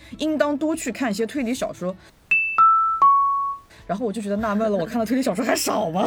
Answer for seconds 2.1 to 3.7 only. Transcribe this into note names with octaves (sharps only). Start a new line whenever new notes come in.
E7
E6
C#6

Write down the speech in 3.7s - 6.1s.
然后我就觉得纳闷了，我看的推理小说还少吗？